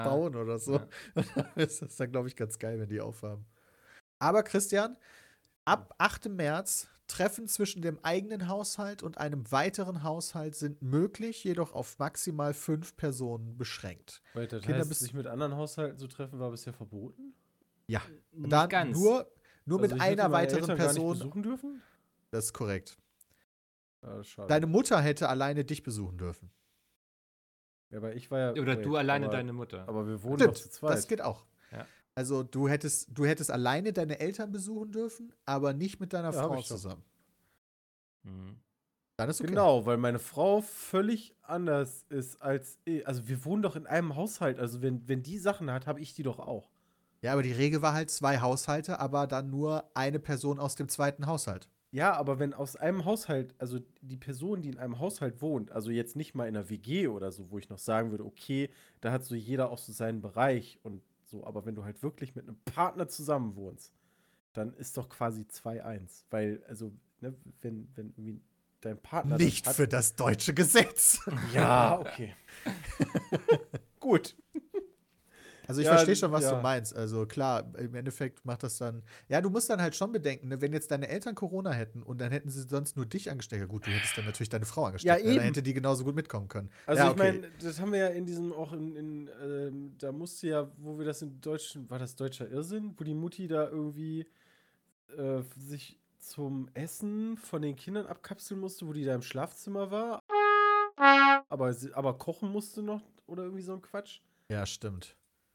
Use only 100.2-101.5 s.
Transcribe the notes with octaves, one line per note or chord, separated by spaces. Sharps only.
G#4
C#4